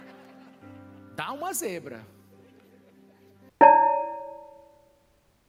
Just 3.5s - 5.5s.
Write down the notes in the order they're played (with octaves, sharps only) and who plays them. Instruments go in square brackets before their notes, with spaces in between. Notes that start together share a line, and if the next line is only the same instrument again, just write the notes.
[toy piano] E4 C#5 D5 A5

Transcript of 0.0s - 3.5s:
Dá uma zebra.